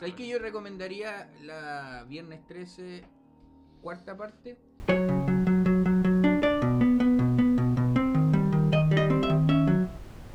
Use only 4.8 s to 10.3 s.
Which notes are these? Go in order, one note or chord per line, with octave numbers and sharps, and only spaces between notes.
F#3 C#5
C#3
F#3
F#3
F#3
F#3
F#3
D4
D4 D5
B2
B3
B3
B2
B3
B2
B2
C4
D#3
G3
D#3
D#3 D#5
G3
D#5
C4
E5
D#3
C#4 E5
F#3